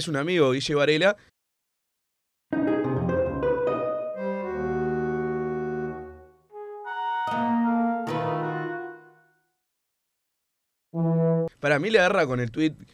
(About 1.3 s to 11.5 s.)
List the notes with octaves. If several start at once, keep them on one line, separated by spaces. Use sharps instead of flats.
D#4
G#4
C3
F2
C5
C#2
B4
D#5
G3 C5
D#2 F#4
G#4
F#5 A#5
A#3 D#5
A4 F5
D#3 A3 F4 A#4 B4
F4 F#4
E3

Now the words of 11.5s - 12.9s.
Para mí le agarra con el tweet